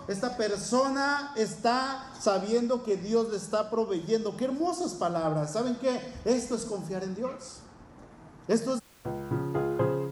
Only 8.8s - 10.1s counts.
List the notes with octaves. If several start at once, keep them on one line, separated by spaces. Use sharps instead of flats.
C#2
C#3 F3
C#2 F4 G#4
C#3 F3 G#4 C5